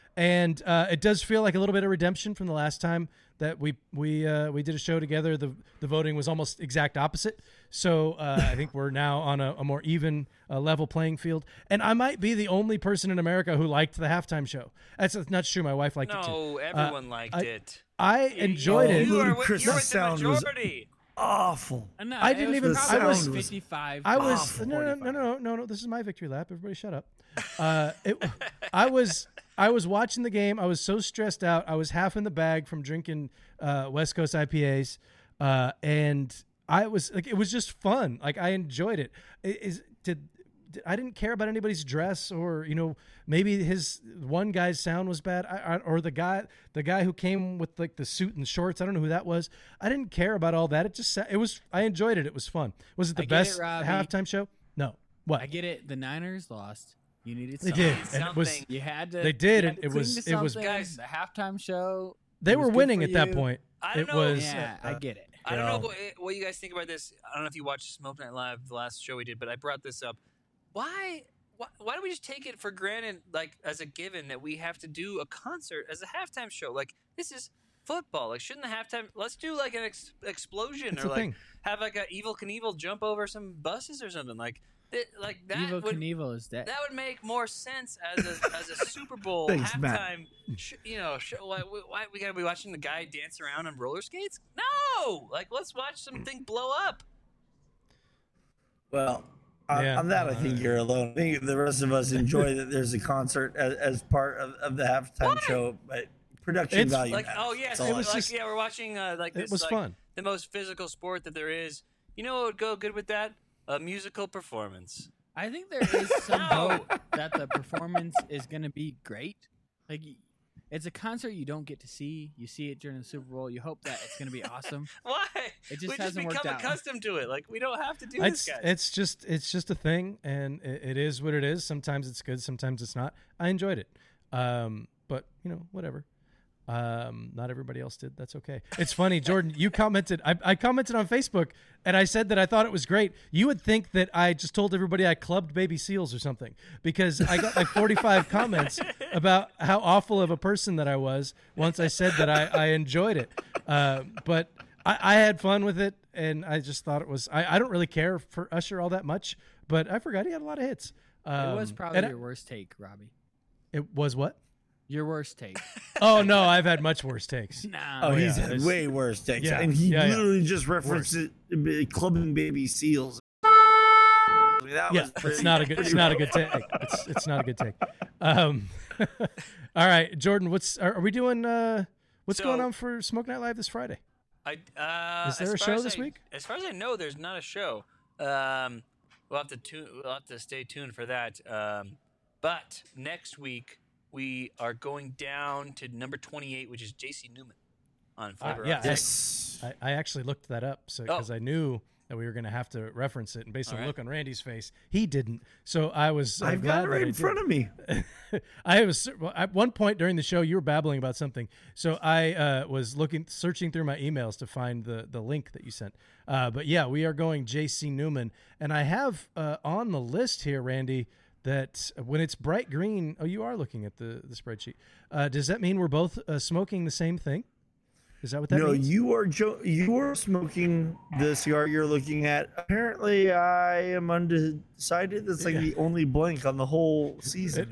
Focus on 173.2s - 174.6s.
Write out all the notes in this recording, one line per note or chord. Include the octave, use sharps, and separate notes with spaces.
A4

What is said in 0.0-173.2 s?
And uh, it does feel like a little bit of redemption from the last time that we we uh, we did a show together. The the voting was almost exact opposite. So uh, I think we're now on a, a more even uh, level playing field. And I might be the only person in America who liked the halftime show. That's not true. My wife liked it too. No, Uh, everyone liked I- it. I enjoyed Oh, it. You are with, you're the with the majority. Awful Uh, no, I didn't even- I was- 55. I was no, no, no, no, no, no. This is my victory lap. Everybody, shut up. Uh, it, I was I was watching the game. I was so stressed out. I was half in the bag from drinking uh, West Coast IPAs, uh, and I was like, it was just fun. Like I enjoyed it. Is did. Did- I didn't care about anybody's dress, or you know, maybe his one guy's sound was bad, I, I, or the guy, the guy who came with like the suit and shorts. I don't know who that was. I didn't care about all that. It just, it was. I enjoyed it. It was fun. Was it the I get it, best Robby. halftime show? No. What? I get it. The Niners lost. You needed something. They something. did, and it was. You had to. They did, and to it was- it was- something. Guys- the halftime show. They were winning for at that point. I don't It know. was. Yeah, uh, I get it. I don't know what, what you guys think about this. I don't know if you watched Smoke Night Live, the last show we did, but I brought this up. Why? Why, why do we just take it for granted, like as a given, that we have to do a concert as a halftime show? Like this is football. Like shouldn't the halftime? Let's do like an ex- explosion It's or like thing. have like a Evel Knievel jump over some buses or something. Like it, like that Evel would Knievel is dead. that would make more sense as a, as a Super Bowl Thanks, Matt. halftime. Sh- you know, sh- why, why we gotta be watching the guy dance around on roller skates? No, like let's watch something blow up. Well, on, Yeah. on that, I think you're alone. I think the rest of us enjoy that there's a concert as, as part of, of the halftime Why? show, but production It's value. Like, matters. oh yes, That's It was like, just- yeah, we're watching uh, like it was like, fun. the most physical sport that there is. You know what would go good with that? A musical performance. I think there is some hope that the performance is going to be great. Like, y- it's a concert you don't get to see. You see it during the Super Bowl. You hope that it's going to be awesome. Why? It just we just hasn't become worked out. accustomed to it. Like we don't have to do It's this, guys. it's just it's just a thing, and it, it is what it is. Sometimes it's good, sometimes it's not. I enjoyed it, um, but you know, whatever. Um, not everybody else did. That's okay. It's funny, Jordan. You commented. I, I commented on Facebook, and I said that I thought it was great. You would think that I just told everybody I clubbed baby seals or something because I got like 45 comments about how awful of a person that I was once I said that I, I enjoyed it. Uh, but I, I had fun with it, and I just thought it was. I, I don't really care for Usher all that much, but I forgot he had a lot of hits. Um, it was probably and I- your worst take, Robby. it was what? Your worst take. Oh no, I've had much worse takes. nah. Oh, he's yeah, had way worse takes, Yeah, and he yeah, yeah. literally just referenced it, uh, clubbing baby seals.